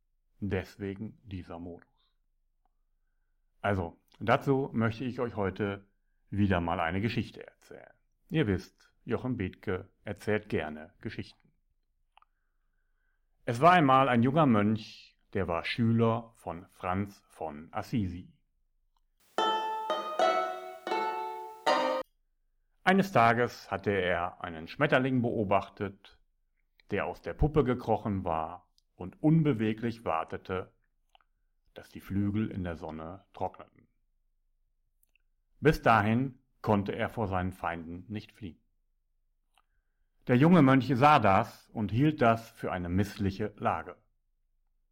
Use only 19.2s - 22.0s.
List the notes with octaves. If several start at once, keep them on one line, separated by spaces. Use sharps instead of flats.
A4
D#5
F#4 E5 F#5
F#4 A4
C4 D#4 D5 A#5 B5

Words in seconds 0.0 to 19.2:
Deswegen dieser Modus. Also, dazu möchte ich euch heute wieder mal eine Geschichte erzählen. Ihr wisst, Jochen Bethke erzählt gerne Geschichten. Es war einmal ein junger Mönch, der war Schüler von Franz von Assisi.